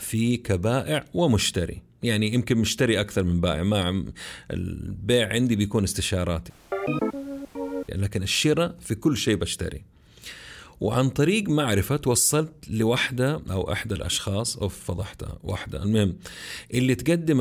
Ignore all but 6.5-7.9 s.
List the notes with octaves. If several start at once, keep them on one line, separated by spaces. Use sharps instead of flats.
G4 D5 F5
D3 B3 D#4 D#6
A3 C4 E4 A4
C#4
C#4 A#4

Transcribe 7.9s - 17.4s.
يعني لكن الشراء في كل شيء بشتري. وعن طريق معرفة توصلت لوحدة أو أحد الأشخاص أوف فضحتها واحدة. المهم اللي تقدم